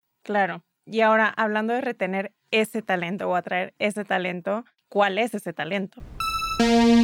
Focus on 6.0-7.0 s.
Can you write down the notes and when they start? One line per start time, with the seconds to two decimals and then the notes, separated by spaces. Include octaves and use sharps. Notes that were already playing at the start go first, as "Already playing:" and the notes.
6.20 E6
6.60 A#3